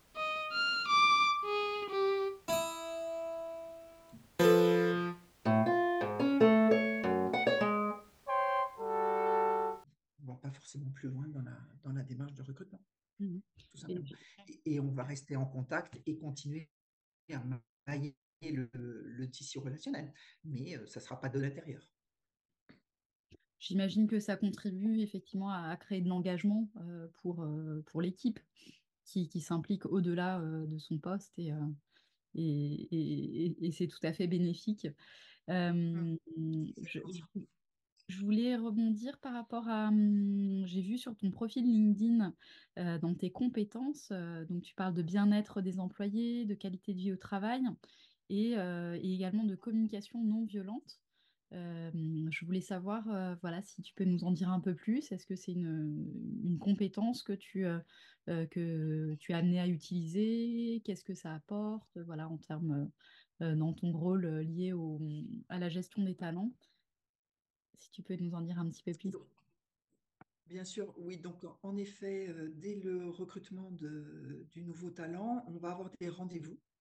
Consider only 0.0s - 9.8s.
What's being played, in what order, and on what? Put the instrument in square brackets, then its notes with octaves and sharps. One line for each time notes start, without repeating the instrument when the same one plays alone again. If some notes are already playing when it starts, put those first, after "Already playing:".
[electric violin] D#5
F6
D6
G#4
G4
[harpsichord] E4 D#6
[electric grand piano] F3 [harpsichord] A4 B4
[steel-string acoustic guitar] A2
F4
G#2
C#4
A3
C#5
F#2
F#5
C#5
G#3
[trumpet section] C5 C#5 G5 C6
G3 F#4 A4